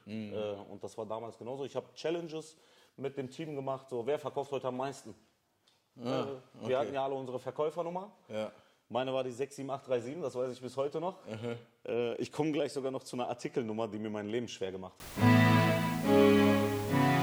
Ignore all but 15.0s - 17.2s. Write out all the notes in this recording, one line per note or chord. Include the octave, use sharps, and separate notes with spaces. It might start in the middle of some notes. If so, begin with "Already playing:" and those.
A2 E3 B3 E4
G#2 G#3 C#4
C#3 E3 B3 F#4 B4